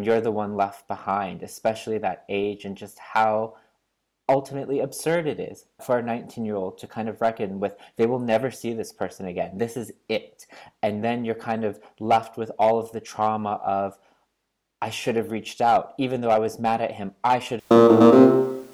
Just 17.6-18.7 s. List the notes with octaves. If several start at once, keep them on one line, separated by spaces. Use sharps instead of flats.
A#2
A2
A#2
C3